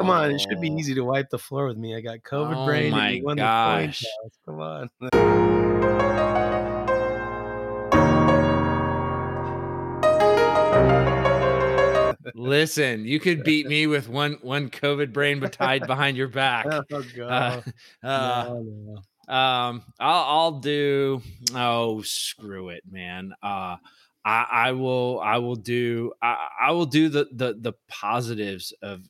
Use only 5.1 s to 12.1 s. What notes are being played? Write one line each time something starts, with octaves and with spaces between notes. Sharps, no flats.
A#1 G#2 F3 G#3 A#4
C5
C#5
D#5
F#5
D#5
C5
F1 F2 D#3 A#3 D#4 C#5
C#5
D#5
G#4
A#4
D#5
C2 C3 F#3 D#5
F5
C#5
C#5
C5
C5
C#5
D#5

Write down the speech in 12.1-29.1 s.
Listen, you could beat me with one one COVID brain but tied behind your back. oh, Uh, God. uh, no, no. Um, I'll I'll do. Oh, screw it, man. Uh, I I will I will do I, I will do the the the positives of